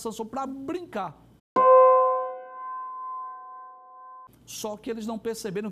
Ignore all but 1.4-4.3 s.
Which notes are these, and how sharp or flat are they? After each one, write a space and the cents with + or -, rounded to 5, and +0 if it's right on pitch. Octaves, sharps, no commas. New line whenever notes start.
C5 -25 F#5 +0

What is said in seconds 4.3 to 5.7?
Só que eles não perceberam